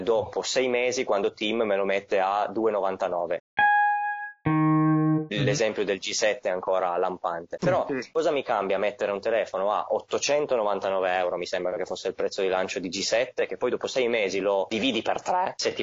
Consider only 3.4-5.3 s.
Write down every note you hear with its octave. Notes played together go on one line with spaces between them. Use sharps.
G#5
D#3